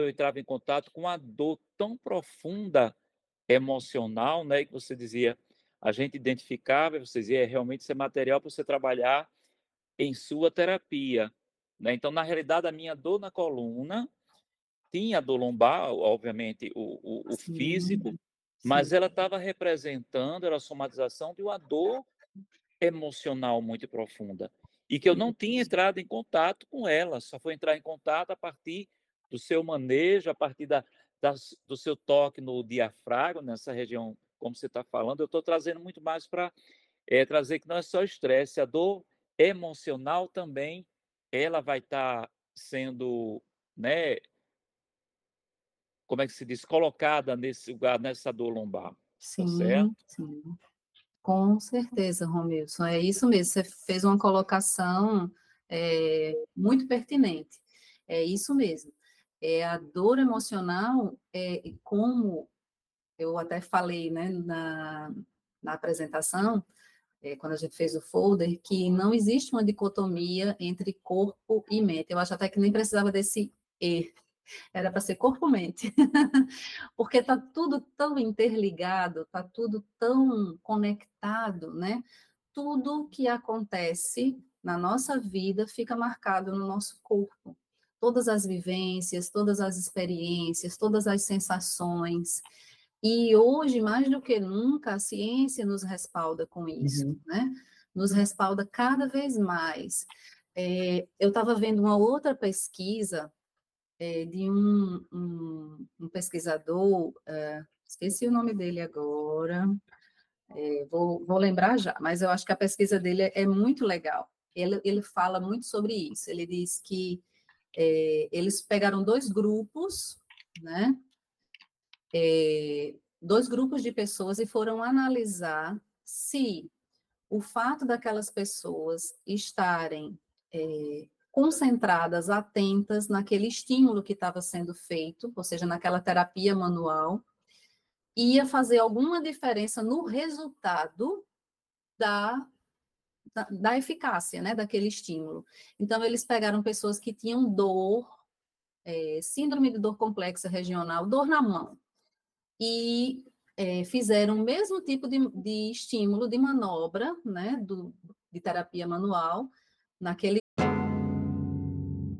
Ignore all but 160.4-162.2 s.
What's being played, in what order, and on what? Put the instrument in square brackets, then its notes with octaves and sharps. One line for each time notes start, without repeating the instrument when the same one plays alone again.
[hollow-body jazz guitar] C#2 F#2 D3 G#3 B3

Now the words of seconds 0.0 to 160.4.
eu entrava em contato com a dor tão profunda emocional, né? Que você dizia, a gente identificava, você dizia, é, realmente isso é material para você trabalhar em sua terapia. Né? Então, na realidade, a minha dor na coluna tinha a dor lombar, obviamente, o, o, o físico, mas ela estava representando, era a somatização de uma dor emocional muito profunda. E que eu não tinha entrado em contato com ela, só foi entrar em contato a partir do seu manejo, a partir da, das, do seu toque no diafragma, nessa região, como você está falando. Eu estou trazendo muito mais para é, trazer que não é só estresse, a dor emocional também ela vai estar tá sendo, né, como é que se diz, colocada nesse lugar, nessa dor lombar. Tá sim, tá certo? sim. Com certeza, Romilson, é isso mesmo. Você fez uma colocação é, muito pertinente. É isso mesmo. É, a dor emocional, é, como eu até falei né, na, na apresentação, é, quando a gente fez o folder, que não existe uma dicotomia entre corpo e mente. Eu acho até que nem precisava desse E, era para ser corpo-mente, porque está tudo tão interligado, está tudo tão conectado, né? Tudo que acontece na nossa vida fica marcado no nosso corpo. Todas as vivências, todas as experiências, todas as sensações. E hoje, mais do que nunca, a ciência nos respalda com isso, uhum. né? Nos respalda cada vez mais. É, eu estava vendo uma outra pesquisa é, de um, um, um pesquisador, é, esqueci o nome dele agora, é, vou, vou, lembrar já, mas eu acho que a pesquisa dele é, é muito legal. Ele, ele fala muito sobre isso. Ele diz que é, eles pegaram dois grupos, né? é, dois grupos de pessoas e foram analisar se o fato daquelas pessoas estarem é, concentradas, atentas naquele estímulo que estava sendo feito, ou seja, naquela terapia manual, ia fazer alguma diferença no resultado da, da, da eficácia, né, daquele estímulo. Então, eles pegaram pessoas que tinham dor, é, síndrome de dor complexa regional, dor na mão, e é, fizeram o mesmo tipo de, de, estímulo de manobra, né, do, de terapia manual, naquele